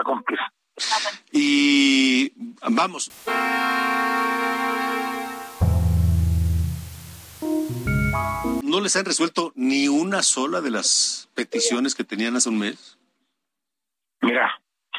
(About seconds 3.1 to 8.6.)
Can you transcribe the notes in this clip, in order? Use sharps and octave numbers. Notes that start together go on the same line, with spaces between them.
A#3 C4 F4 F#4 A4 A#4
E2 G#2 C3 E3
D#4 F4
B2
A#1 F#2 C#3 G#3 F6 C#7
E5 G#5 B5 C#6 D#6
A#3 C4 E4 A#4